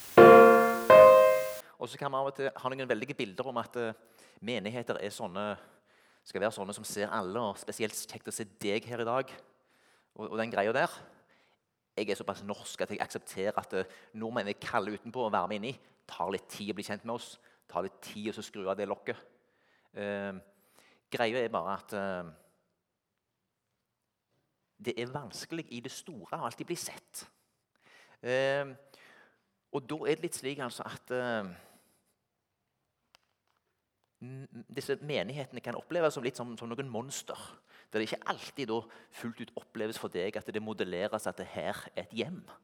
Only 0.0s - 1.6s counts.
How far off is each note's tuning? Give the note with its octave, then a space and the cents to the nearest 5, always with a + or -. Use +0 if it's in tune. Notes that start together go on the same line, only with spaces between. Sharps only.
A#3 -35 F4 +0 C5 +0
C5 +0 D#5 +5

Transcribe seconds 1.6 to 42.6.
Og så kan vi av og til ha noen veldige bilder om at uh, menigheter er sånne, skal være sånne som ser alle, og spesielt kjekt å se deg her i dag. Og, og den greia der. Jeg er såpass norsk at jeg aksepterer at uh, nordmenn er kalde utenpå å være med inni. Tar litt tid å bli kjent med oss. Tar litt tid å skru av det lokket. Eh, greia er bare at eh, det er vanskelig i det store å alltid bli sett. Eh, og da er det litt slik altså at uh, disse menighetene kan oppleves som litt som, som, noen monster. Der det ikke alltid fullt ut oppleves for deg at det modelleres at det her er et hjem